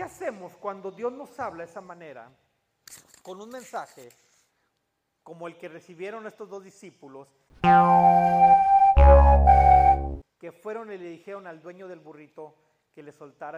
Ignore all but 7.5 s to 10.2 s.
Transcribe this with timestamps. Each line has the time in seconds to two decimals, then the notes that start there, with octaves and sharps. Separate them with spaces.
7.64 F3 G5
8.97 C#2 C#5 G#5
9.45 F#5 G5